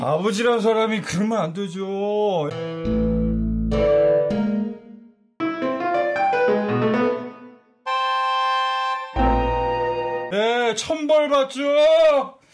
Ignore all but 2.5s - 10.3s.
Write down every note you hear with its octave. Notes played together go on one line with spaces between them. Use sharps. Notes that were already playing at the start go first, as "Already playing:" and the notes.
E3
A1 A2
D3 E3
G#3 A#3
E4
C4
F4
D5
G5
B4
G#3
B2
A3
B3
C5 G5 A5 C6
A1 A#2 C4 B4 D#5 G5 A#5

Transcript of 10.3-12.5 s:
예, 천벌 받죠.